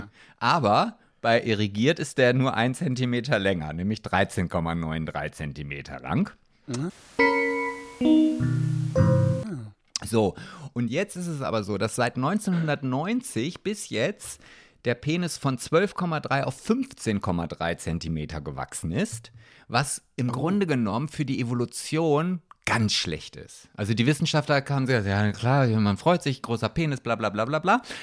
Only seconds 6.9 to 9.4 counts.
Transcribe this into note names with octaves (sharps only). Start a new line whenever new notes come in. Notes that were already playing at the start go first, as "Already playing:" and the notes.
C#4 A#4 B5 B6 C#7
B3 D#4
B2 D#3
G#2 C3 E3 C5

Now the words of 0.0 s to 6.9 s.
Aber bei irrigiert ist der nur ein Zentimeter länger, nämlich 13,93 Zentimeter lang.